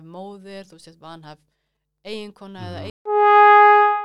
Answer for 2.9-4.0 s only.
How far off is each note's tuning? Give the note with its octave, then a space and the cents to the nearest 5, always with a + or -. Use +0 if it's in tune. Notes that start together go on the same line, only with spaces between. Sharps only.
G#4 +0